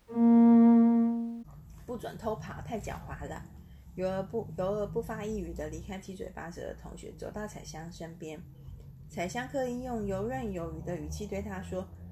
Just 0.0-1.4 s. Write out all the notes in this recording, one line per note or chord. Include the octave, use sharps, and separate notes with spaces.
A#3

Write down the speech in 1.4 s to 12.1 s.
不准偷跑，太狡猾了。尤儿不尤儿不发一语的离开七嘴八舌的同学，走到彩香身边。彩香刻意用游刃有余的语气对他说